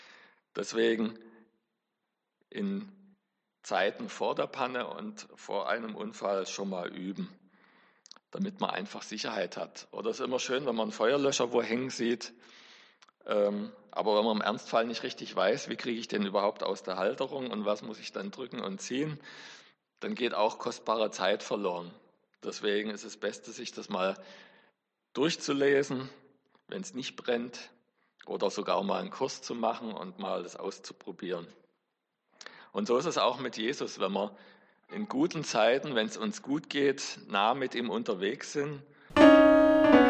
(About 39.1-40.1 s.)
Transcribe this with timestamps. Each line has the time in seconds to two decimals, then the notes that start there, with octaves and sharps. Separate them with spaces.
39.17 D4
39.21 C#4 D#4
39.84 D4
39.92 B3 C#4